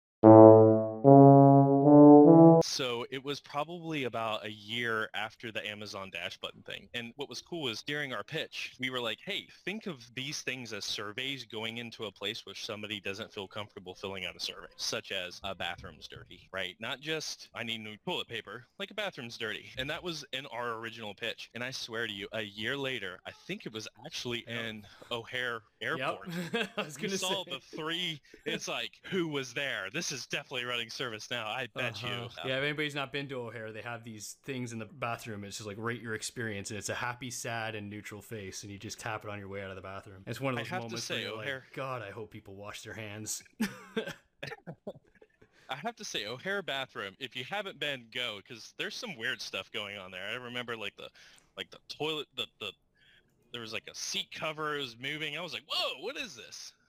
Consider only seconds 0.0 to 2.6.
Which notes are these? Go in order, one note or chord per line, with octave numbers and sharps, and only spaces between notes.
A2
C#3
D3
E3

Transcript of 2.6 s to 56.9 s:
So it was probably about a year after the Amazon Dash button thing. And what was cool is during our pitch, we were like, hey, think of these things as surveys going into a place where somebody doesn't feel comfortable filling out a survey, such as a bathroom's dirty, right? Not just I need new toilet paper, like a bathroom's dirty. And that was in our original pitch. And I swear to you, a year later, I think it was actually in O'Hare Airport. Yep. I was gonna saw say. the three. It's like, who was there? This is definitely running service now. I bet Uh-huh. you. Yeah, if anybody's not been to O'Hare, they have these things in the bathroom. It's just like rate your experience, and it's a happy, sad, and neutral face, and you just tap it on your way out of the bathroom. It's one of I those have to moments say, where O'Hare- like, God, I hope people wash their hands. I have to say, O'Hare bathroom. If you haven't been, go because there's some weird stuff going on there. I remember like the, like the toilet, the the, there was like a seat cover was moving. I was like, whoa, what is this?